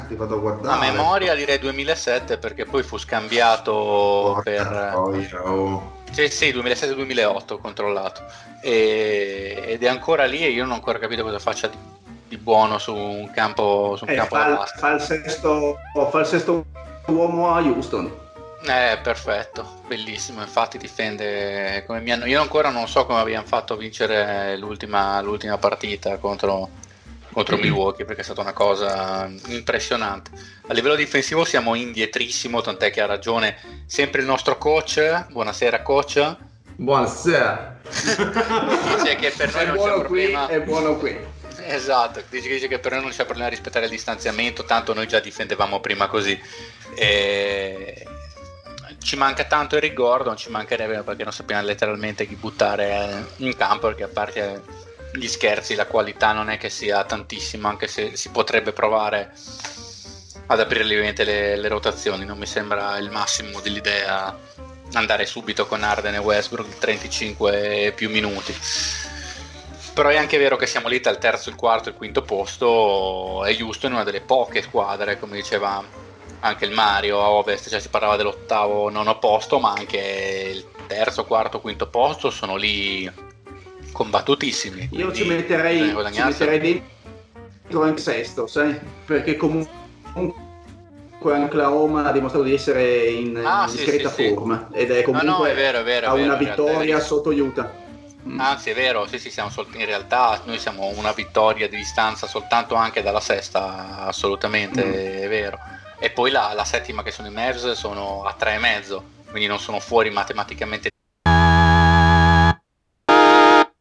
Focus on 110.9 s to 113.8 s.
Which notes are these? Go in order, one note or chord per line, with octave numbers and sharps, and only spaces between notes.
E2 G#5
D#4 F4 G#4 A#4